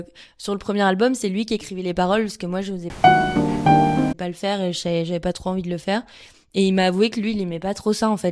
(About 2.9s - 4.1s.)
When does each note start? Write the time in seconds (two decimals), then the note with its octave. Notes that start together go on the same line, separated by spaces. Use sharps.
3.04 D#3 F#3 A#3 F#4 F#5
3.36 D#3 G3 A#3 D4
3.66 D#3 G3 A#3 D4 G5
3.97 C4 D#4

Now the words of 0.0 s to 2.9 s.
sur le premier album, c'est lui qui écrivait les paroles parce que moi je n'osais